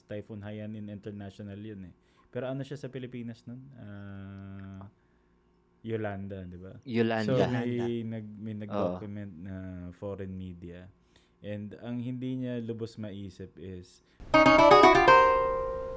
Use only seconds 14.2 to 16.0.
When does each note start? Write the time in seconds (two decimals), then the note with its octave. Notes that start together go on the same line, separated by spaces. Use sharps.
14.34 C#4 D#4
14.46 C#4 D#4
14.58 D4 E4
14.71 F#4 G#4
14.83 E4 F#4
14.95 F4 G4
15.08 A#4 C5